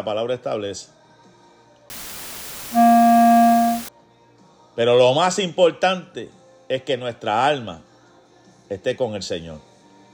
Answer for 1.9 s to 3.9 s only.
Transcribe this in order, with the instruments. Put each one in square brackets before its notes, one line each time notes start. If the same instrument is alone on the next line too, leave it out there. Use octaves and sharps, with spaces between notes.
[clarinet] A#3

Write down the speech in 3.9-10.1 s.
Pero lo más importante es que nuestra alma esté con el Señor.